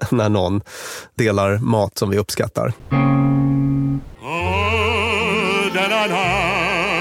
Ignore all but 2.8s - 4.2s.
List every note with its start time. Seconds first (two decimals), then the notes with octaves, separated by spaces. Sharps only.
2.92 C#3 A#3 C4 C#4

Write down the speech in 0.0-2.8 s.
när någon delar mat som vi uppskattar.